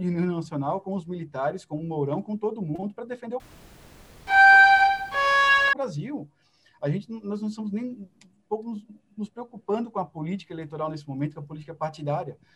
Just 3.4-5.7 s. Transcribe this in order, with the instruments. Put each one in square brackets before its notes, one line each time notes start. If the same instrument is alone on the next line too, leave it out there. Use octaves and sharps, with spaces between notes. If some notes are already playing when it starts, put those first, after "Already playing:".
[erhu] G5
C#5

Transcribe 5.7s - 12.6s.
Brasil. A gente, nós não estamos nem pouco nos preocupando com a política eleitoral nesse momento, com a política partidária.